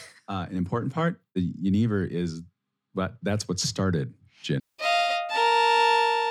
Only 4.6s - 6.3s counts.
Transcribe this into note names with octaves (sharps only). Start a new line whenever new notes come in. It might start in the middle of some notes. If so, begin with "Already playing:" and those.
D#5 F5
A#4 A5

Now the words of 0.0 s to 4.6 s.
Uh, an important part, the Jenever is, but that's what started gin.